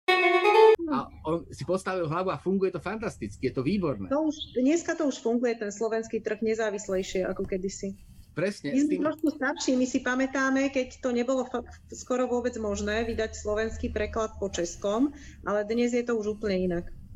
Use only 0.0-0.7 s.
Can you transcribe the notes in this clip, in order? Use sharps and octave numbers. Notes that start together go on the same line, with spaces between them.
F#4
F4
F#4
G#4
A4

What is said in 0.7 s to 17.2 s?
a on si postavil hlavu a funguje to fantasticky, je to výborné. To už, dneska to už funguje, ten slovenský trh nezávislejšie ako kedysi. Presne. My sme tým... trošku starší, my si pamätáme, keď to nebolo skoro vôbec možné vydať slovenský preklad po českom, ale dnes je to už úplne inak.